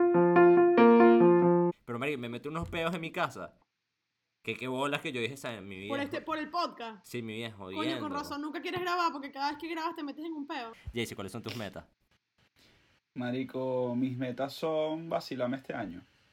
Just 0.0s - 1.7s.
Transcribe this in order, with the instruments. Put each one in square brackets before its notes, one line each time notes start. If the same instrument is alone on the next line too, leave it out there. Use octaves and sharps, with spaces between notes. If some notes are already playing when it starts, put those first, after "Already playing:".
Already playing: [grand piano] F4
F3
F4
F4
A#3
F4
F3
F3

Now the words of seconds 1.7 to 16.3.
Pero, marico, me metí unos peos en mi casa. Que qué bolas que yo dije, esa mi vida. Por, es este, por el podcast. Sí, mi vida es Coño, jodiendo. con razón, nunca quieres grabar porque cada vez que grabas te metes en un peo. Jaycee, ¿cuáles son tus metas? Marico, mis metas son vacilarme este año.